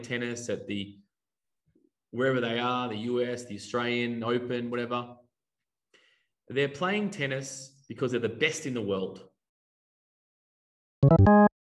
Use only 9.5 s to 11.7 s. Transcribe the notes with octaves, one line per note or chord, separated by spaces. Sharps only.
C#3
E3
G2
G#3